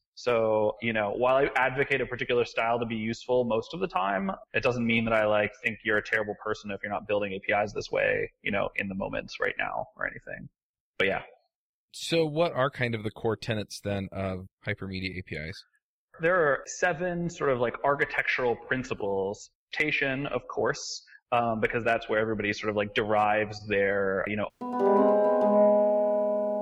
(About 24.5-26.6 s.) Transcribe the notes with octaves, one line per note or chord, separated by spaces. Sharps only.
B3
B3
G3
G#3
C4
C4
B3
G#3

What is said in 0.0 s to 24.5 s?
So, you know, while I advocate a particular style to be useful most of the time, it doesn't mean that I like think you're a terrible person if you're not building APIs this way, you know, in the moment right now or anything. But yeah, So, what are kind of the core tenets then of hypermedia APIs? There are seven sort of like architectural principles. Tation, of course, um, because that's where everybody sort of like derives their, you know,